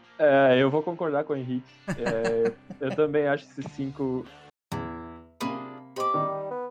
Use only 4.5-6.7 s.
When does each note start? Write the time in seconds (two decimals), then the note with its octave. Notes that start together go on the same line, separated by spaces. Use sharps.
4.72 E2 E4
5.41 C3 A#3 D4 F4 G#4 B5
5.96 G4 C5 D#5 B5 D6
6.14 D#3 G3 D#4
6.51 B3